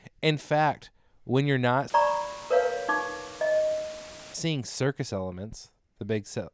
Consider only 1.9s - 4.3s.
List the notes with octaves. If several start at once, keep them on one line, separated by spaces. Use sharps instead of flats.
D5 A#5 B5 C#6
A#4 B4 C#5 F5
D#4 C#6 D6
D#5